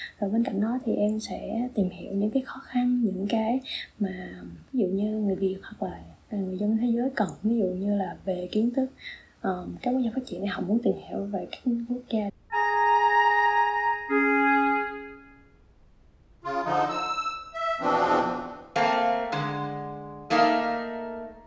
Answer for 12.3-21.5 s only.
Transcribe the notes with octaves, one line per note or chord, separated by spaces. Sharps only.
G#4 G#5 A#5
C#4 G#4
C#3 F4
D3 F3 D#4
E6
E5
E2 B2 E3 F3 C4 D4
A3 A#3 C4 F5
D3 G#3
A3 A#3 D#4 E5 F5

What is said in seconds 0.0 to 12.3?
Rồi bên cạnh đó thì em sẽ tìm hiểu những cái khó khăn những cái mà ví dụ như người việt hoặc là người dân thế giới cần ví dụ như là về kiến thức um, các quốc gia phát triển này họ muốn tìm hiểu về các quốc gia